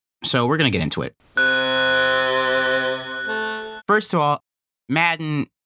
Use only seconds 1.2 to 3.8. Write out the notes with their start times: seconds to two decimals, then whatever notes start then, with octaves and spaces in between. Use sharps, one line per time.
1.37 C3 F#6
3.28 A3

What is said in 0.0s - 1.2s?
So we're going to get into it.